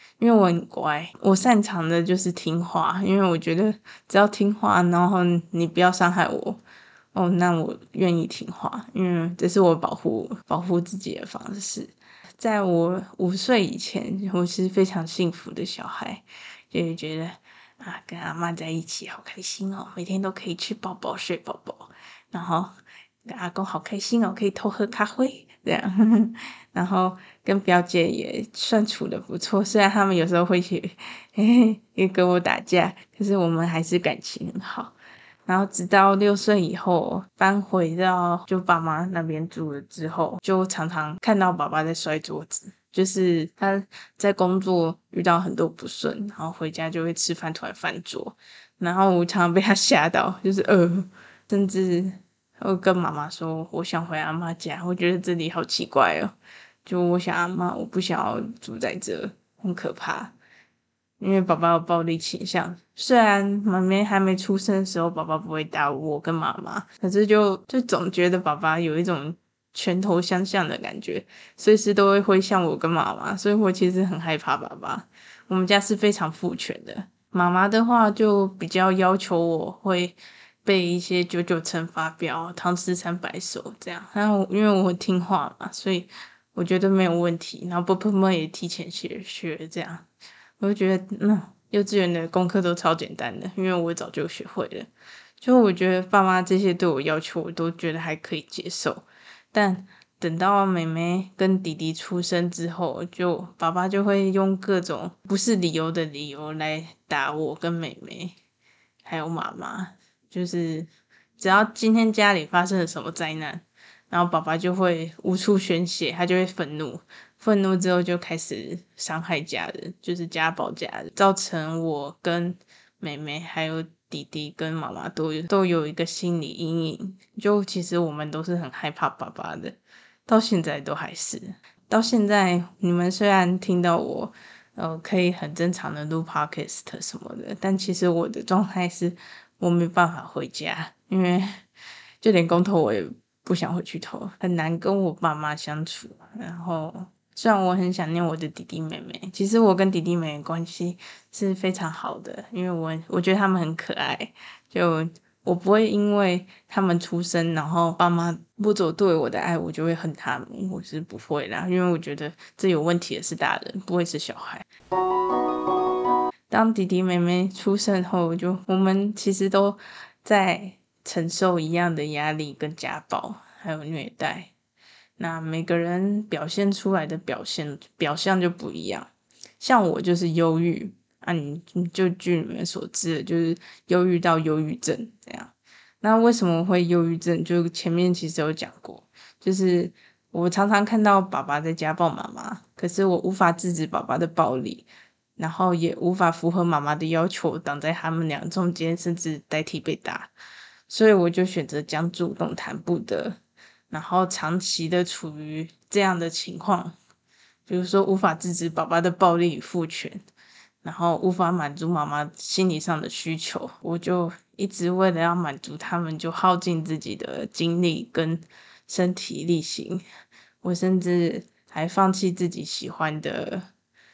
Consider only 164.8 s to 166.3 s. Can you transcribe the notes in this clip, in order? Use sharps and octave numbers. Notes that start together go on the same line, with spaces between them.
F#3 A#5
B5
B3 D#4 C#6
D#6
F#3 C#6
D#6
C#6
B3 D#4 B5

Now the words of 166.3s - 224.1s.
当弟弟妹妹出生后，就我们其实都在承受一样的压力跟家暴，还有虐待。那每个人表现出来的表现表象就不一样，像我就是忧郁，啊，你就据你们所知，就是忧郁到忧郁症这样。那为什么会忧郁症？就前面其实有讲过，就是我常常看到爸爸在家暴妈妈，可是我无法制止爸爸的暴力，然后也无法符合妈妈的要求，挡在他们俩中间，甚至代替被打，所以我就选择将主动谈不得。然后长期的处于这样的情况，比如说无法制止爸爸的暴力与父权，然后无法满足妈妈心理上的需求，我就一直为了要满足他们，就耗尽自己的精力跟身体力行。我甚至还放弃自己喜欢的